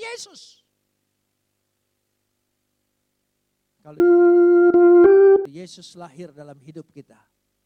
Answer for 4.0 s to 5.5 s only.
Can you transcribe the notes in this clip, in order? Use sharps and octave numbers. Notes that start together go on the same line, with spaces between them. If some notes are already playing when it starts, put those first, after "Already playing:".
Already playing: F4
F4
G4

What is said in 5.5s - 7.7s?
Yesus lahir dalam hidup kita,